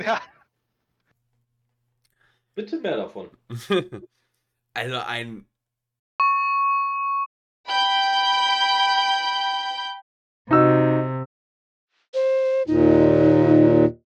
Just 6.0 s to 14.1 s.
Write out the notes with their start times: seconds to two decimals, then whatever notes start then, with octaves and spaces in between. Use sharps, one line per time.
6.20 C#6
7.69 G5 B5 G6
10.51 C3 D#4 F#4 E6
12.14 C5
12.67 D#2 A#2 D#4